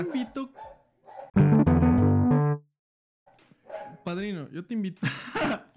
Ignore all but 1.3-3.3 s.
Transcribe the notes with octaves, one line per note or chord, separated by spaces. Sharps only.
G2 D3 G3
A3
D4
E2 D3 B3
B3
G2 D3
D3